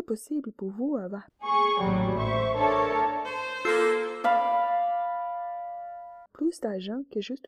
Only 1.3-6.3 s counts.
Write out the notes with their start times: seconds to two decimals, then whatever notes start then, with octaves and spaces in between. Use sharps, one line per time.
1.44 G#4 C#6
1.81 A1 D#2 F#3 G3
2.18 C5 E5 C#6
2.55 D4 A4 A#4 C#5 E5 A5
3.25 C5
3.65 A#3 F4 A4 E6 C7
4.24 D5 F5 B5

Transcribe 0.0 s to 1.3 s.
possible pour vous avoir